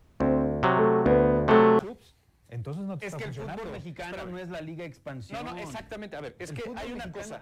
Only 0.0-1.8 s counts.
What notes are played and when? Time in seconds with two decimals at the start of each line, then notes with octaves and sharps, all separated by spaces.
0.20 D2 C4
0.63 C3 F#3
0.77 A3
1.06 D2 B3
1.48 C3 F#3 A3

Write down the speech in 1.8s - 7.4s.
subs, entonces no te Es está que el fútbol mexicano Espérame. no es la Liga Expansión. No, no, exactamente. A ver, es El que hay una mexicano, cosa.